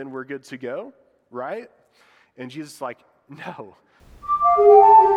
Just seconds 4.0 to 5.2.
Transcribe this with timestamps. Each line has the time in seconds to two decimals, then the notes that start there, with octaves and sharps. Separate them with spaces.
4.24 D6
4.42 F5
4.57 G#4
4.69 G5
4.81 A5
4.99 G4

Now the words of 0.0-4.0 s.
then we're good to go, right? And Jesus is like, no,